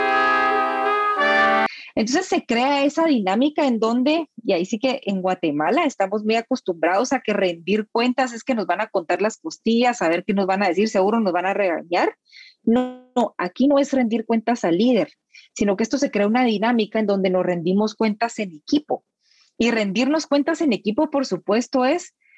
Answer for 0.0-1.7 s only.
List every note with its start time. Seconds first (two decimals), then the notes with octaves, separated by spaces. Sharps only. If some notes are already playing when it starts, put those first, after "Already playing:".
Already playing: C4 E4 G4 G#4
0.51 G#4
0.84 G#4
1.16 A3 D4 G4 D5